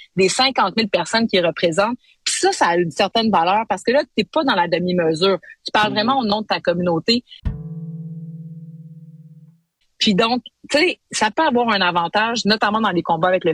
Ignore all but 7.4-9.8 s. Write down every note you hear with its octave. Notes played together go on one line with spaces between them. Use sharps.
D3 E3